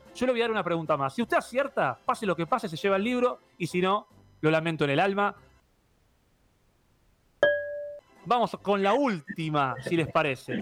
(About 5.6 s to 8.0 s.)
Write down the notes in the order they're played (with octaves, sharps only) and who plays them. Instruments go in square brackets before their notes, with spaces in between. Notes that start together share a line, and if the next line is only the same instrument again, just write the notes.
[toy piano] D5